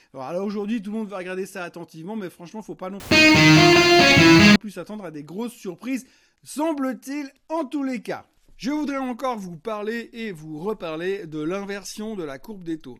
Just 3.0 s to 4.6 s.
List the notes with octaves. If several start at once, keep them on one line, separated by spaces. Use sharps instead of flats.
D#4
D#3
F4
F4
C#4
E3
G#3